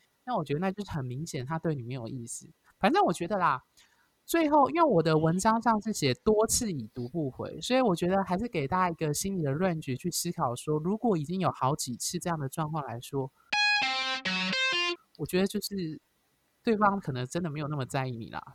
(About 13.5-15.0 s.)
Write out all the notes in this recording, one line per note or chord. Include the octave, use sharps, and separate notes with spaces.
G#5
C4
F#3
C5
F4